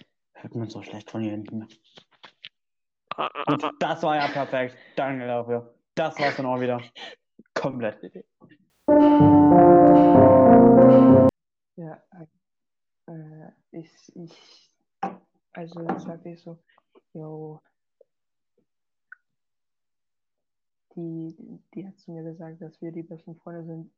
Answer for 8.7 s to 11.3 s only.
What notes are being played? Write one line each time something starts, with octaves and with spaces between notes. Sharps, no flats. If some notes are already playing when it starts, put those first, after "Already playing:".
D4
D3
F3
D4
C3
A#3
C4
C3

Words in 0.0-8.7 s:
Hört man so schlecht von hier hinten. Gut, das war ja perfekt. Danke dafür. Das war's dann auch wieder. Komplett.